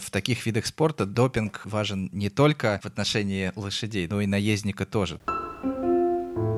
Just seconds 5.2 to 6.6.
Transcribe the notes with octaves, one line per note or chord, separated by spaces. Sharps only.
E6
C4
F4
A2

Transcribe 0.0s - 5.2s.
в таких видах спорта допинг важен не только в отношении лошадей, но и наездника тоже.